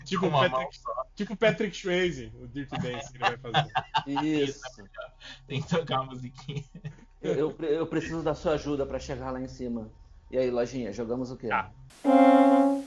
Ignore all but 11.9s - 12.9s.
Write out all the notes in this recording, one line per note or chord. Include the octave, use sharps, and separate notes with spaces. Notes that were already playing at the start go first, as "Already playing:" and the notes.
C4 C#4 F5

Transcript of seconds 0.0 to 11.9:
Tipo o Patrick, tipo Patrick Swayze, o Dirty Dance que ele vai fazer. Isso. Tem que tocar uma musiquinha. Eu, eu, eu preciso da sua ajuda pra chegar lá em cima. E aí, lojinha, jogamos o quê? Tá.